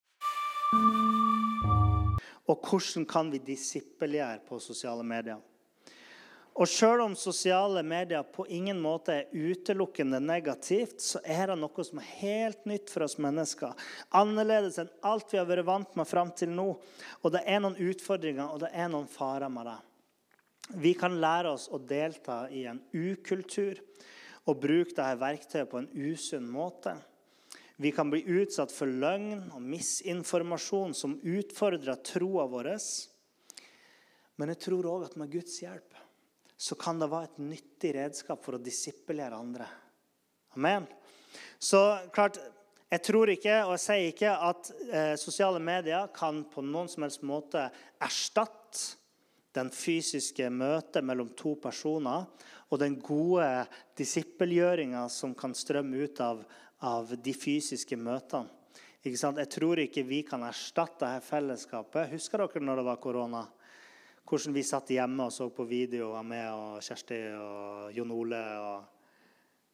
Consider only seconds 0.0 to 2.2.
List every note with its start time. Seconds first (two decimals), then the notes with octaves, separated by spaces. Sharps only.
0.22 D6
0.73 A3
1.62 D#2 G#2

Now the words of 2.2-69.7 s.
Og hvordan kan vi disippelgjøre på sosiale medier? Og Selv om sosiale medier på ingen måte er utelukkende negativt, så er det noe som er helt nytt for oss mennesker. Annerledes enn alt vi har vært vant med fram til nå. Og Det er noen utfordringer og det er noen farer med det. Vi kan lære oss å delta i en ukultur og bruke dette verktøyet på en usunn måte. Vi kan bli utsatt for løgn og misinformasjon som utfordrer troa vår. Men jeg tror òg at med Guds hjelp så kan det være et nyttig redskap for å disippelere andre. Amen. Så klart, jeg tror ikke, og jeg sier ikke, at eh, sosiale medier kan på noen som helst måte erstatte den fysiske møtet mellom to personer og den gode disippelgjøringa som kan strømme ut av, av de fysiske møtene. Jeg tror ikke vi kan erstatte dette fellesskapet. Husker dere når det var korona? Hvordan vi satt hjemme og så på videoer med og Kjersti og Jon Ole. Og...